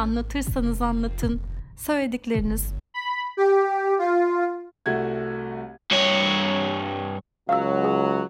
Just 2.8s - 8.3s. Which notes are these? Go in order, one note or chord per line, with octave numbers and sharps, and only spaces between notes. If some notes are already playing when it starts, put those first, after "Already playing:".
B5
G4
F4
C2 A3 F#4 F#5 G#6
G2 C#5
C#2 F#3 F5 E6
G#4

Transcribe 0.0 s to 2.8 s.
anlatırsanız anlatın, söyledikleriniz